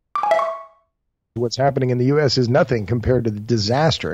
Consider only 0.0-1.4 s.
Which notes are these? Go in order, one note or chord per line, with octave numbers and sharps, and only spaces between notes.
D6
G#5
E5
C#6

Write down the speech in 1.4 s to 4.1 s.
uh. what's happening in the U.S. is nothing compared to the disaster.